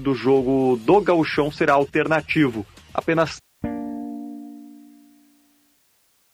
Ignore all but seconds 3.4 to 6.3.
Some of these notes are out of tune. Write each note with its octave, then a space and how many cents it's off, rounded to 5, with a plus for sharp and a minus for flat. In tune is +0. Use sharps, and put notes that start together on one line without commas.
A#3 +0 D4 -20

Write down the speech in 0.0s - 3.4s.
do jogo do Gauchão será alternativo. Apenas